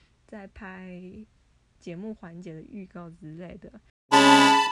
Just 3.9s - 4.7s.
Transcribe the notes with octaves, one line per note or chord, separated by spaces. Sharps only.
C3 G#3 C#4 A5 B5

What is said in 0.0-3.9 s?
在拍节目环节的预告之类的，